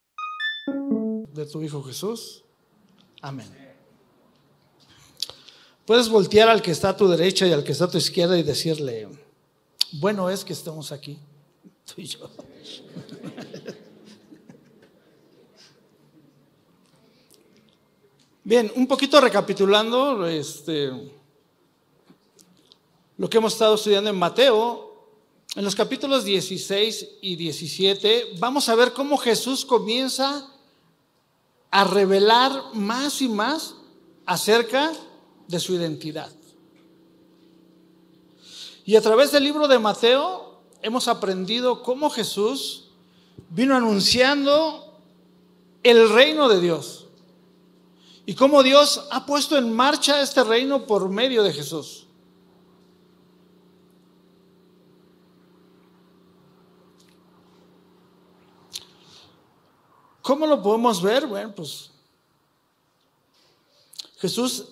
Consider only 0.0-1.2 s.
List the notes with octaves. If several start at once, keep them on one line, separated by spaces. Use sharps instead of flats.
D#6
A6
C#4
A3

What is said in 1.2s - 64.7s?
de tu Hijo Jesús. Amén. Puedes voltear al que está a tu derecha y al que está a tu izquierda y decirle, bueno es que estemos aquí, tú y yo. Bien, un poquito recapitulando este, lo que hemos estado estudiando en Mateo, en los capítulos 16 y 17, vamos a ver cómo Jesús comienza a revelar más y más acerca de su identidad. Y a través del libro de Mateo hemos aprendido cómo Jesús vino anunciando el reino de Dios y cómo Dios ha puesto en marcha este reino por medio de Jesús. ¿Cómo lo podemos ver? Bueno, pues Jesús